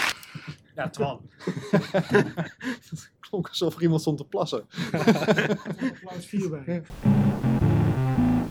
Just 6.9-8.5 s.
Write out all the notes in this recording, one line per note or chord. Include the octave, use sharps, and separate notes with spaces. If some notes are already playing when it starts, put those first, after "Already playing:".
A2 C#3 G3 G#3
C3 A3
F2 A2 D3 F3
C3
A1 B3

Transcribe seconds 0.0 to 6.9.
Ja, Twan. Het klonk alsof er iemand stond te plassen. Applaus 4 bij.